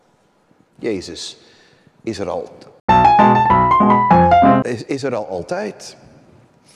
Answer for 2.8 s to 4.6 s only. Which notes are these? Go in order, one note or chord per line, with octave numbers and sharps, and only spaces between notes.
B1 A5
G#5
B2 G#3 A5
A5
A5
B1 B5
C6
B2 G#3
B5
F2 G#5
F5
C3 G#3 C4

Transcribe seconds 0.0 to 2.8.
Jezus is er al,